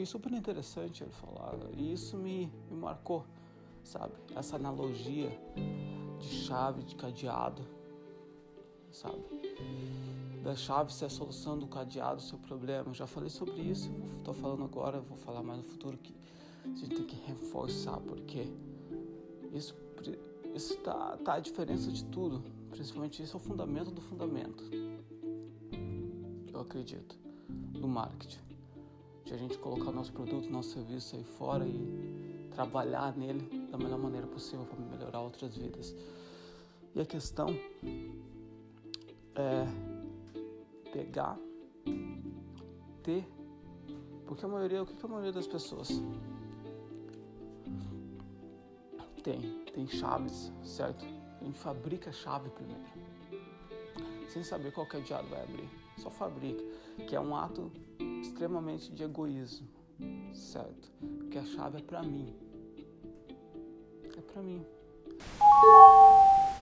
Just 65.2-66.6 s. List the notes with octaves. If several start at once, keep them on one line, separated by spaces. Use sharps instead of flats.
G#5
C#6
A4
G5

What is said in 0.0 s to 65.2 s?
super interessante ele falar e isso me, me marcou, sabe? Essa analogia de chave, de cadeado, sabe? Da chave ser a solução do cadeado, seu problema. Eu já falei sobre isso, estou falando agora, vou falar mais no futuro que a gente tem que reforçar, porque isso isso tá, tá a diferença de tudo, principalmente isso é o fundamento do fundamento. Eu acredito do marketing de a gente colocar nosso produto, nosso serviço aí fora e trabalhar nele da melhor maneira possível para melhorar outras vidas. E a questão é pegar, ter, porque a maioria, o que a maioria das pessoas tem? Tem chaves, certo? A gente fabrica a chave primeiro, sem saber qual que é diabo vai abrir. Só fabrica, que é um ato extremamente de egoísmo, certo? Porque a chave é para mim. É para mim, é